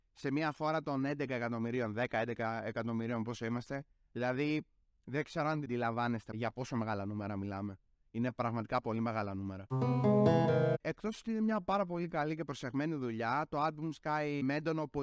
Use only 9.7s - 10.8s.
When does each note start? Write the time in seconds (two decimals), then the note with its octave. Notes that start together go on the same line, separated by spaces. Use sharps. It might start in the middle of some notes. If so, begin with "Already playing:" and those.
Already playing: C3
9.81 B3
10.04 G#3
10.26 E3
10.48 D#3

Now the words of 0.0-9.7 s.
σε μια χώρα των 11 εκατομμυρίων, 10-11 εκατομμυρίων πόσο είμαστε. Δηλαδή δεν ξέρω αν αντιλαμβάνεστε για πόσο μεγάλα νούμερα μιλάμε. Είναι πραγματικά πολύ μεγάλα νούμερα.